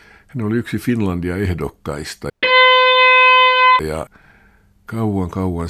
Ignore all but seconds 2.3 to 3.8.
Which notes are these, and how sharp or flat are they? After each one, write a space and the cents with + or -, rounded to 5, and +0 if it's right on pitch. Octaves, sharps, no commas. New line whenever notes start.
C5 -45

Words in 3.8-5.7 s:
ja kauan kauan